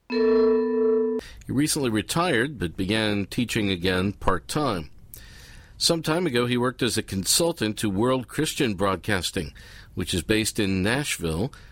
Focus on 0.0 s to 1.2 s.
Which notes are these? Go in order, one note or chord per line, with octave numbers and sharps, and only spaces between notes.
B3 A4 A#4